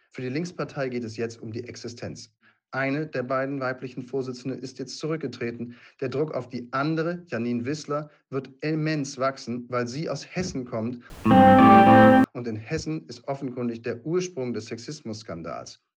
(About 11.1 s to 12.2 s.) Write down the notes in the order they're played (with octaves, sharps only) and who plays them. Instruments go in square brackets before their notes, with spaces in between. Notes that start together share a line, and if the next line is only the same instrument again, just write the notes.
[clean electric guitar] A2
[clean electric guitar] G2 [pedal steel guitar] C4
[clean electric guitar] A2 [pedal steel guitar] G4 D5
[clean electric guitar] A2 [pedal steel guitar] C4